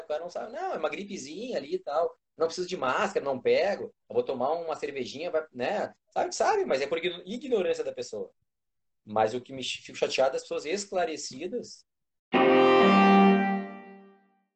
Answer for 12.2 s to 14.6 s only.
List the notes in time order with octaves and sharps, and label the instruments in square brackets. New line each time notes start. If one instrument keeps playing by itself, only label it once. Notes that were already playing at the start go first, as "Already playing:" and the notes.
[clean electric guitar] F2 C3 F3 C4 D#4 [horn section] G4
[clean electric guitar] G2 G3 A#3